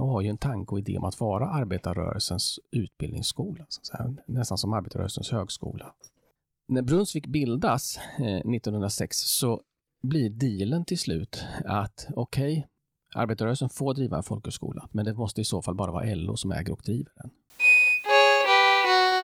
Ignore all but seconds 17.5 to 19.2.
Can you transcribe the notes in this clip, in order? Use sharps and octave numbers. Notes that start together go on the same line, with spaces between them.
D#7
G#4 C#5
G4 B4
F#4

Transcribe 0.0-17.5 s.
och har ju en tanke och idé om att vara arbetarrörelsens utbildningsskola. nästan som arbetarrörelsens högskola. När Brunnsvik bildas eh, 1906 så blir dealen till slut att okej, okay, arbetarrörelsen får driva en folkhögskola, men det måste i så fall bara vara LO som äger och driver den.